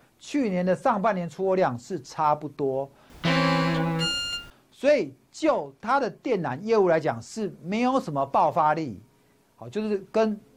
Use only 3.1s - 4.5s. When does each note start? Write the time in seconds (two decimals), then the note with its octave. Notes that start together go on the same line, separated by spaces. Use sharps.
3.25 E3 C4 C#4
3.99 F6